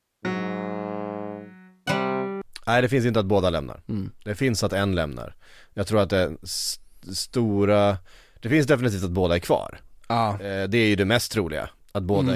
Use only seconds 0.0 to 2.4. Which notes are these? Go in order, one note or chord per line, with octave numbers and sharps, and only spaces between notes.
G#2 F#3
C3 G3 F#5